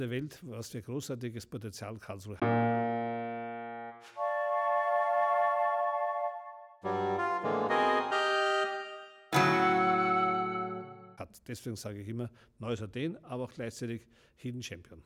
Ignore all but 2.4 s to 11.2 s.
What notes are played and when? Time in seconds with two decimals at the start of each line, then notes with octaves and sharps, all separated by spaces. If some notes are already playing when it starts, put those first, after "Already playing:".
2.42 A#2
4.17 D5 F5 A5 C#6
6.84 G2 F#3 G3
7.18 F4
7.43 A2 D3 E3 G#3 A#3
7.69 B3 C4 F#4 G#4 A#4 D#5
8.11 G4 D#5 F6 G6
9.33 A2 C#3 F#3 F#5 E6